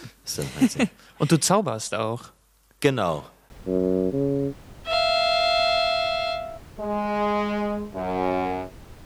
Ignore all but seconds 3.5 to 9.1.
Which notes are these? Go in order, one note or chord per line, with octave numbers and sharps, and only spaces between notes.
F#2
C#3
E5 F5
G#3
F#2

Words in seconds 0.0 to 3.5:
Dann halt so. Und du zauberst auch. Genau.